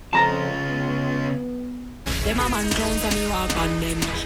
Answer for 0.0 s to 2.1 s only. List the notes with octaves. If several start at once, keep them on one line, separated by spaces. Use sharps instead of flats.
F2 C#3 F4 A5 A#5
B3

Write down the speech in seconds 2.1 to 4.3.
Them a man clowns and me walk on them.